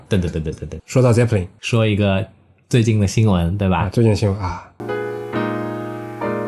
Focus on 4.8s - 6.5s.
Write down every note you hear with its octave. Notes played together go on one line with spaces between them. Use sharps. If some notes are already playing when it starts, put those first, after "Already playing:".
Already playing: A#2 G#3 D4 F#4
G#4 B4
A#2 G#3 D#4
A#2 G#3 D#4 A#4 D5